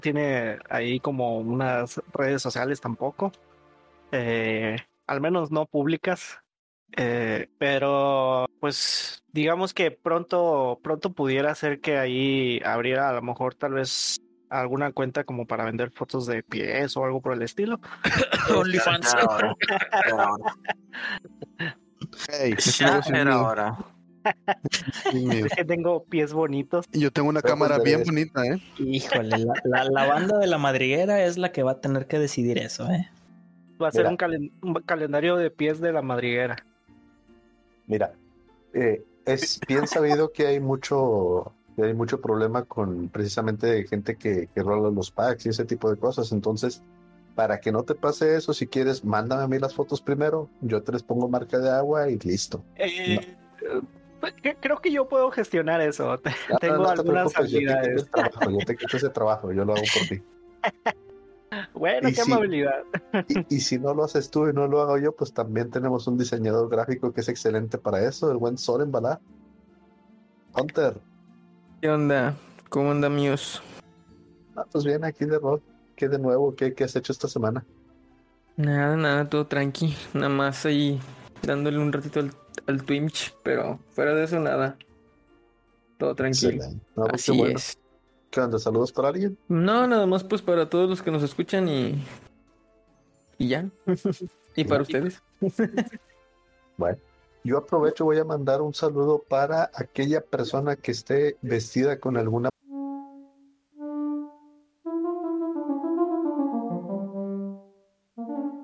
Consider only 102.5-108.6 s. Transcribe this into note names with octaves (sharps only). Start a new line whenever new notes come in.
C#4
D4
E4
F4
E4
E4
D4
C#4
E4
F4
E4
D4
C#4
A#3
F3
G3
G3
A#3
D4
C#4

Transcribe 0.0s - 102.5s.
tiene ahí como unas redes sociales tampoco. Eh, al menos no públicas. Eh, pero pues digamos que pronto, pronto pudiera ser que ahí abriera a lo mejor tal vez alguna cuenta como para vender fotos de pies o algo por el estilo. OnlyFans. Ya era hora, ya era hora. Hey, negocio es que tengo pies bonitos. Y yo tengo una Pero cámara pues bien debes- bonita, ¿eh? Híjole, la, la- la banda de la madriguera es la que va a tener que decidir eso, ¿eh? Va a ser un, calen- un calendario de pies de la madriguera. Mira, eh, es bien sabido que hay mucho, que hay mucho problema con precisamente gente que, que rola los packs y ese tipo de cosas. Entonces, para que no te pase eso, si quieres, mándame a mí las fotos primero. Yo te les pongo marca de agua y listo. Eh, pues, que- creo que yo puedo gestionar eso. No, Tengo no, no te algunas preocupes, yo te habilidades. trabajo, yo te quito ese trabajo, yo lo hago por ti. Bueno, Y qué amabilidad. Y, y si no lo haces tú y no lo hago yo, pues también tenemos un diseñador gráfico que es excelente para eso, el buen Soren Balá. Hunter, ¿Qué onda? ¿Cómo anda, míos? ah, pues bien, aquí de rol. ¿Qué de nuevo? ¿Qué, qué has hecho esta semana? Nada, nada, todo tranqui. Nada más ahí dándole un ratito al, al Twitch, pero fuera de eso, nada. Todo tranquilo. No, pues qué Así bueno. es. ¿Qué onda? ¿Saludos para alguien? No, nada más pues para todos los que nos escuchan y. Y ya. y para ustedes. Bueno, yo aprovecho, voy a mandar un saludo para aquella persona que esté vestida con alguna